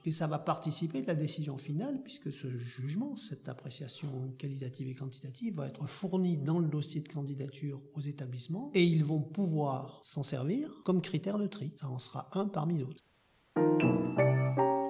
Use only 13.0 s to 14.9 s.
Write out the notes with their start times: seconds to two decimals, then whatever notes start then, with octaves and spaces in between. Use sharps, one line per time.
13.56 D#3 F3 A#4
13.80 F#1 B1 E4 E7
14.16 C2 C3 D5 C#7
14.57 C#4 G4 A#5